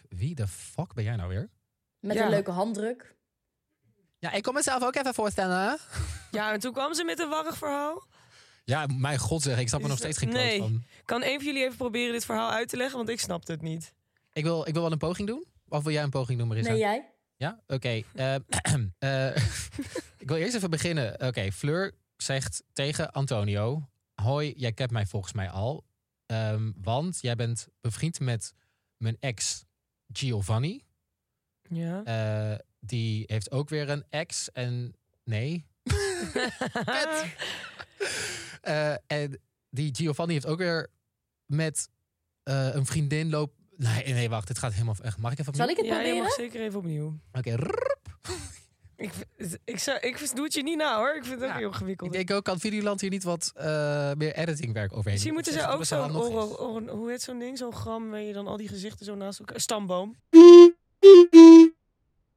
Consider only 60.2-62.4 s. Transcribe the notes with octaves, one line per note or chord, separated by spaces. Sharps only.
E4
F4
G4
F4
E4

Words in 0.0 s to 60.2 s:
Wie de fuck ben jij nou weer? Met Ja. een leuke handdruk. Ja, ik kom mezelf ook even voorstellen. Ja, en toen kwam ze met een warrig verhaal. Ja, mijn god zeg. Ik snap er nog steeds geen kloot Nee. van. Kan een van jullie even proberen dit verhaal uit te leggen? Want ik snapte het niet. Ik wil, ik wil wel een poging doen. Of wil jij een poging doen, Marissa? Nee, jij? Ja? Oké. eh, eh, ik wil eerst even beginnen. Oké, Fleur zegt tegen Antonio... Hoi, jij kent mij volgens mij al. Ehm, want jij bent bevriend met mijn ex Giovanni. Ja. Eh, die heeft ook weer een ex en... Nee. Eh, en die Giovanni heeft ook weer met eh, een vriendin loop... Nee, nee, wacht. Dit gaat helemaal... Echt. Mag ik even Zal opnieuw? ik het Ja, je proberen? mag zeker even opnieuw. Oké, rrrr. Ik, ik, zou, ik doe het je niet na hoor. Ik vind het ook heel ingewikkeld. Ik denk ook, kan Videoland hier niet wat eh, meer editingwerk overheen Misschien moeten ze ook zo'n, hoe heet zo'n ding? Zo'n gram waar je dan al die gezichten zo naast elkaar... Stamboom.